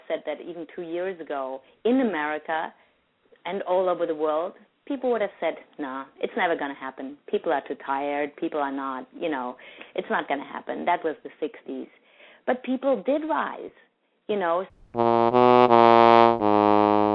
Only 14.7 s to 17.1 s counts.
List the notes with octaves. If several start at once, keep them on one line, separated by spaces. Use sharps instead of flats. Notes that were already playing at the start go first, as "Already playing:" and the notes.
A#2
B2
A#2
G#2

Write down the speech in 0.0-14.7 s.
said that even two years ago in America and all over the world people would have said, "Nah, it's never going to happen. People are too tired. People are not, you know, it's not going to happen." That was the 60s. But people did rise, you know,